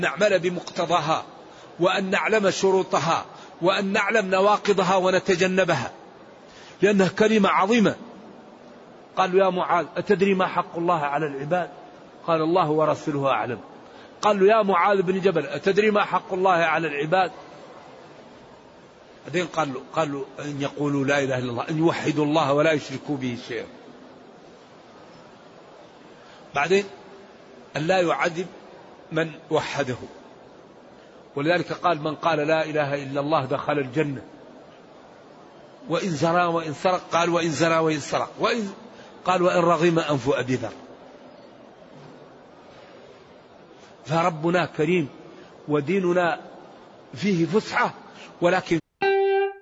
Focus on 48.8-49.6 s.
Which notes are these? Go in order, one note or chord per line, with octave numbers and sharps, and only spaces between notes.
G4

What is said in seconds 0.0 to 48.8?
نعمل بمقتضاها وأن نعلم شروطها وأن نعلم نواقضها ونتجنبها لأنها كلمة عظيمة. قالوا يا معاذ أتدري ما حق الله على العباد؟ قال الله ورسوله أعلم. قال يا معاذ بن جبل أتدري ما حق الله على العباد؟ بعدين قال له قال له أن يقولوا لا إله إلا الله أن يوحدوا الله ولا يشركوا به شيئا. بعدين أن لا يعذب من وحده. ولذلك قال من قال لا إله إلا الله دخل الجنة. وإن زرى وإن سرق قال وإن زرى وإن سرق. وإن قال وإن رغم أنف أبي ذر. فربنا كريم وديننا فيه فسحة ولكن